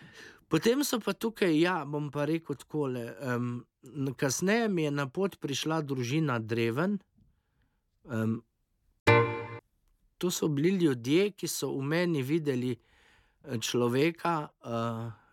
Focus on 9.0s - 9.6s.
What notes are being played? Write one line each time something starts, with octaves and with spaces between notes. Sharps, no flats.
A#2 D4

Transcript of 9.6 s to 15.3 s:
to so bili ljudje, ki so v meni videli eh, človeka, uh,